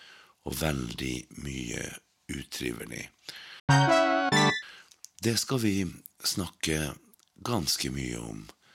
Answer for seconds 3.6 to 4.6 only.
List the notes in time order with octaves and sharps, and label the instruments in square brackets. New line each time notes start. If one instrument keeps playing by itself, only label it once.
[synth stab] C#3 A#5 G6 [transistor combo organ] C#4 F#5
[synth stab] E4 E5
[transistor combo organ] D3 G3 A3 [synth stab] A6 B6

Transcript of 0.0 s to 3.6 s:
Og veldig mye utrivelig.